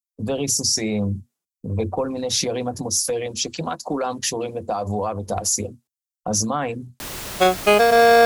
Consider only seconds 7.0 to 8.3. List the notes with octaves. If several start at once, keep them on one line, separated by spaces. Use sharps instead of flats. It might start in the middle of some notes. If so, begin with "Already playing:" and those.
F#3
G#3
A#3
A#3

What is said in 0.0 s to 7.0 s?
וריסוסים וכל מיני שיירים אטמוספריים שכמעט כולם קשורים לתעבורה ותעשייה. אז מים